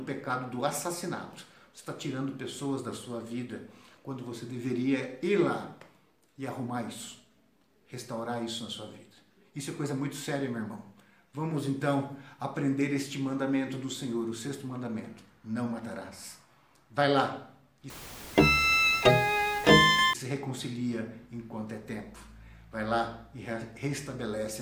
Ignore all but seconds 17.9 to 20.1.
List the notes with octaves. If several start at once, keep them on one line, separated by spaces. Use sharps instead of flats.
D2 E6 C7
B2 G#4 D#5
C#2 D#3 C6 A6